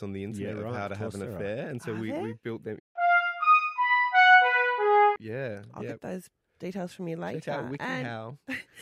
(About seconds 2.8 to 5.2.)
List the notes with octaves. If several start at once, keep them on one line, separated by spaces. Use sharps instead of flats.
F5
D#6
B5
F#5
B4
G#4